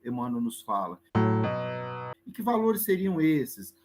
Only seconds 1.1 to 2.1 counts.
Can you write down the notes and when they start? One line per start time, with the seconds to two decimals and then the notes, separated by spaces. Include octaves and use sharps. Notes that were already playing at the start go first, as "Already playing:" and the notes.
1.15 A2 F#3
1.43 B2